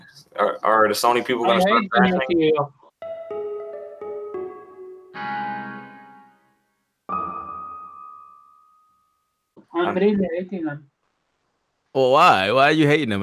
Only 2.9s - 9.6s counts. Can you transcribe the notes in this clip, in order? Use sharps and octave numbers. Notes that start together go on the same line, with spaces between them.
E5
G#4
E5
D5
G#4
F#4
C2 G#3 C#4 D#4 B4
D6 D#6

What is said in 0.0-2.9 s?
are, are the Sony people going to start hate the new bashing? CEO.